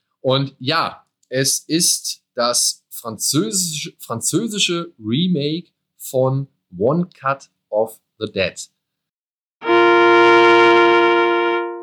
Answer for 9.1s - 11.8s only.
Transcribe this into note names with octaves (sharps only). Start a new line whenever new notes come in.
F4 A#4